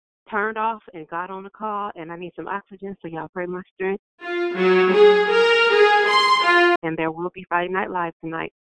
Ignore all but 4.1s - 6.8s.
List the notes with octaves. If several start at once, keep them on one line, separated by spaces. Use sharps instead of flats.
F4
F#3
G#4
A#4
G#4
C6
F4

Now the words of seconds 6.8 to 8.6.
And there will be Friday Night Live tonight.